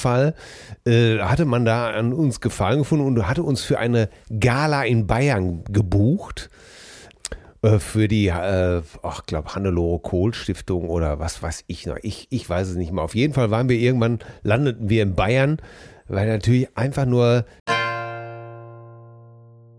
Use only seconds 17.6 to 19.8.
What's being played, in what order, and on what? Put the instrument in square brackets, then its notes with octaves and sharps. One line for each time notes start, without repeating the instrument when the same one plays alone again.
[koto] A#2 F4 C5 G5